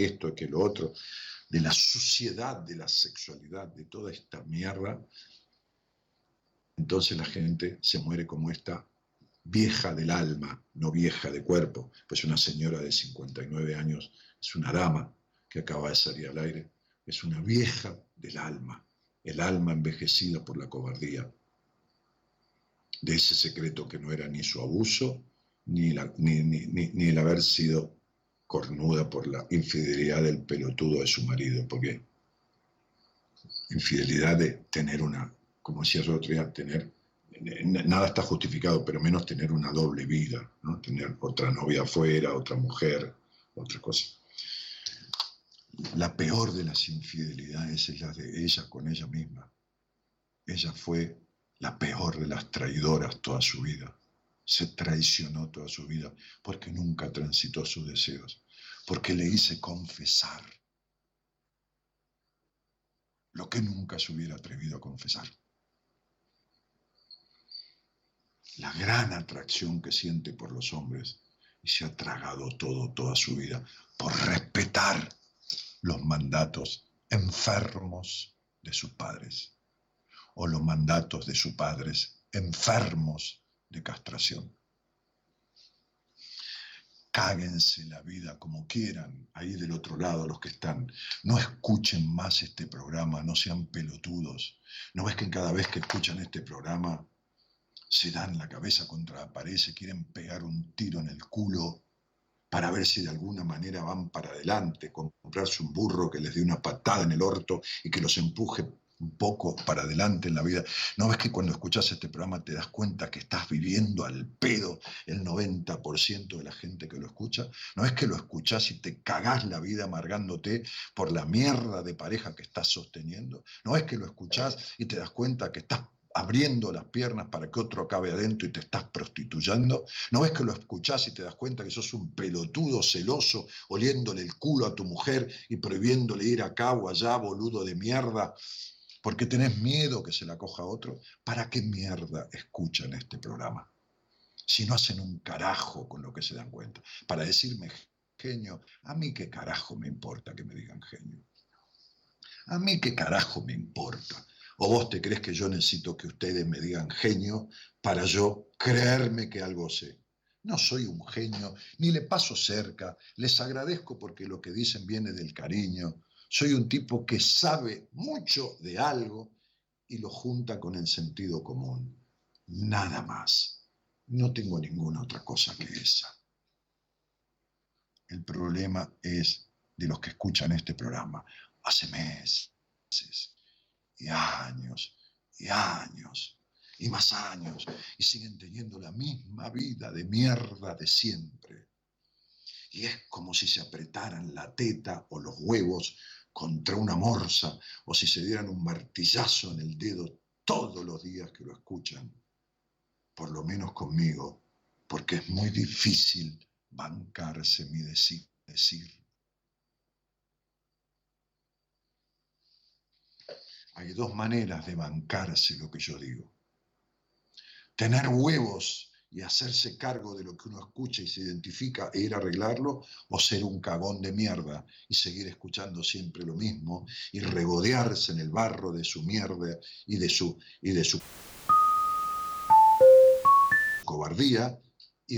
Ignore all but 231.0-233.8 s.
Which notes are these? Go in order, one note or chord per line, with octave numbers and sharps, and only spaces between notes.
D#6
A5
C5
C#6
A6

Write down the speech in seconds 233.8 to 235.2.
cobardía y